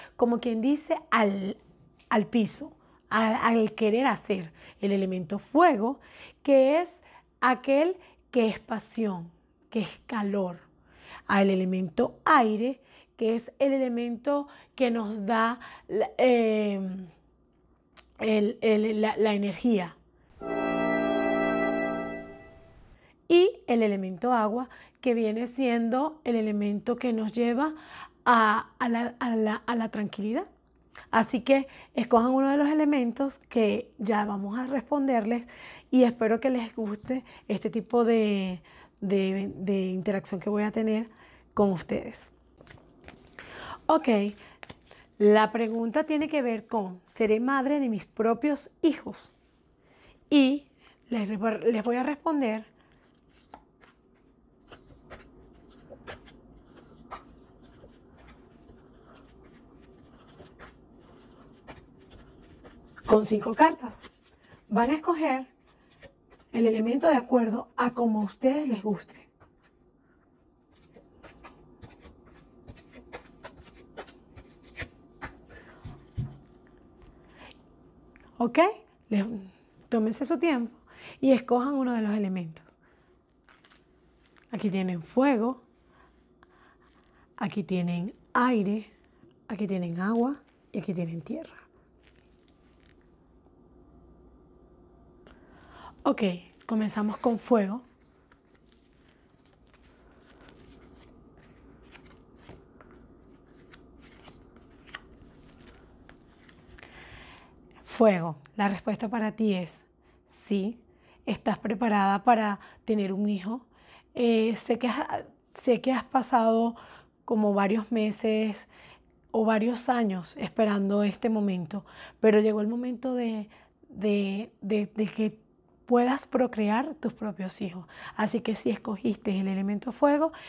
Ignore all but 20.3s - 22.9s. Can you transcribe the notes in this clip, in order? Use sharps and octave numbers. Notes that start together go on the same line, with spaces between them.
A#1 G4 E5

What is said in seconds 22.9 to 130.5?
Y el elemento agua, que viene siendo el elemento que nos lleva a, la, tranquilidad. Así que escojan uno de los elementos que ya vamos a responderles y espero que les guste este tipo de, de interacción que voy a tener con ustedes. Ok, la pregunta tiene que ver con, ¿seré madre de mis propios hijos? Y les, voy a responder con cinco cartas. Van a escoger el elemento de acuerdo a como a ustedes les guste. ¿Ok? tómense su tiempo y escojan uno de los elementos. Aquí tienen fuego, aquí tienen aire, aquí tienen agua y aquí tienen tierra. Ok, comenzamos con fuego. Fuego, la respuesta para ti es sí. ¿Estás preparada para tener un hijo? Eh, sé, que, has pasado como varios meses o varios años esperando este momento, pero llegó el momento de, de que puedas procrear tus propios hijos. Así que si escogiste el elemento fuego,